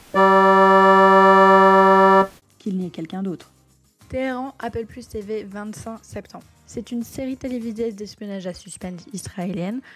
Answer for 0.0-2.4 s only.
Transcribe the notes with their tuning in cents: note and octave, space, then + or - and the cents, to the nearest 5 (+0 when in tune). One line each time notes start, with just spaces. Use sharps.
G3 -35 D5 -10